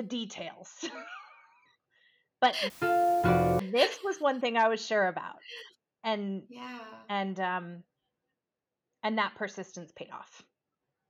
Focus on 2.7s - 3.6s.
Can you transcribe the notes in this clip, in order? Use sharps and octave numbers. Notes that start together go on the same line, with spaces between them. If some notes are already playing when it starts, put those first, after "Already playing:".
F4 A4 F5
F1 F4 F#4 B4 C5 D5